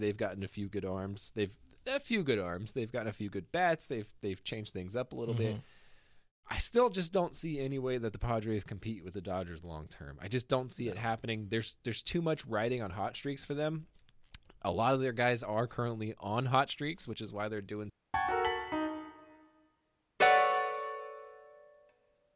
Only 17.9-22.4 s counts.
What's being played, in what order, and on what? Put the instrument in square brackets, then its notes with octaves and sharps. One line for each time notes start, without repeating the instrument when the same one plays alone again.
[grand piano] F#5 G5 A5 C#6 G#6 A6
F#4 A4 A#4
A5 A6 B6 F#7
D#4
[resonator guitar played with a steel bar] A4 B4 C#5 D5 F#5